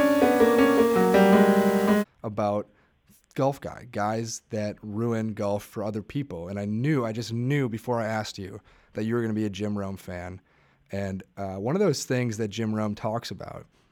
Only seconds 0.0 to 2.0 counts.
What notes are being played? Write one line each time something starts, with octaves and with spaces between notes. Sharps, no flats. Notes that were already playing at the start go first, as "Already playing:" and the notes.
Already playing: C#4 D4
B3
A#3
C#4
A#3
F#3
G3
G#3
G#3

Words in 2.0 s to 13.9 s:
about golf guy, guys that ruin golf for other people. And I knew, I just knew before I asked you that you were going to be a Jim Rome fan. And uh, one of those things that Jim Rome talks about